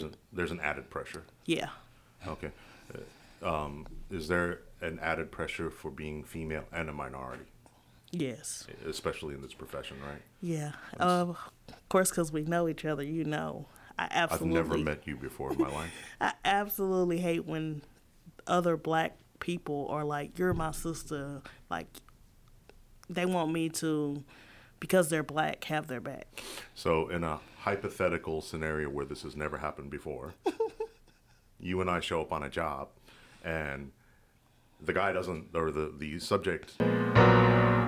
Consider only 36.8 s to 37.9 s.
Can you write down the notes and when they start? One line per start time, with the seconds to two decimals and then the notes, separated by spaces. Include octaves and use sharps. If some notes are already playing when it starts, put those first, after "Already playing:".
Already playing: A#2 F3 G#3 B3
37.15 A#1 A#2 F#3 B3